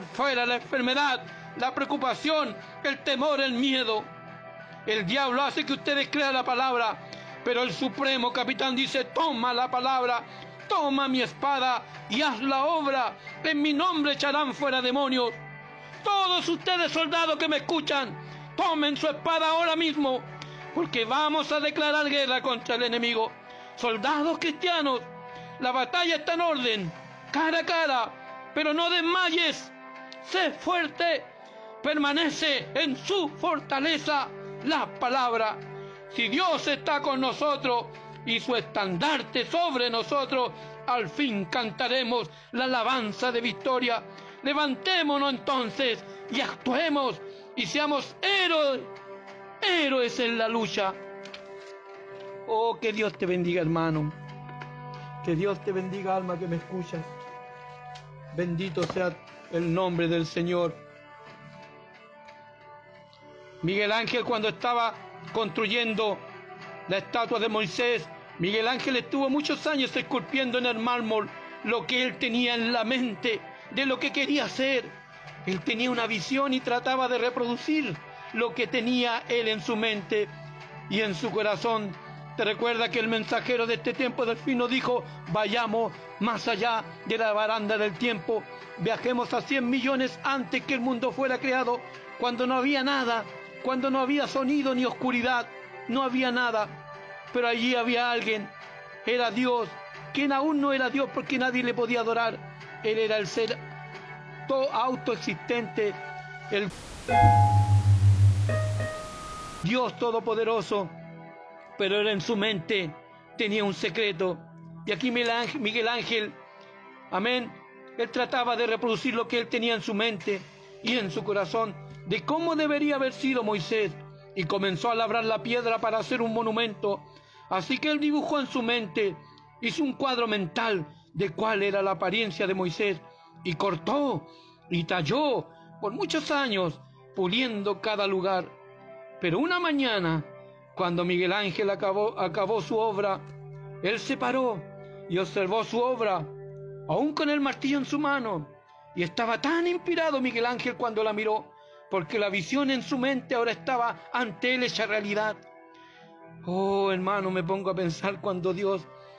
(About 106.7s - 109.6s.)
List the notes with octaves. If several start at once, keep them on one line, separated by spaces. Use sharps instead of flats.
G2 B4 F5 G#5
G#2 C4 D4
D#5 D#6
D#5